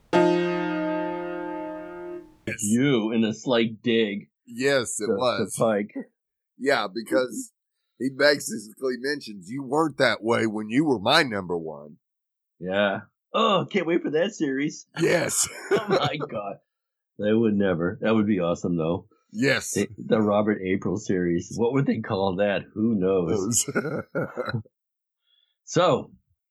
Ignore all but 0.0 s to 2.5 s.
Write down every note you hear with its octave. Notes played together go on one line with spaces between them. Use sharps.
F3 D#4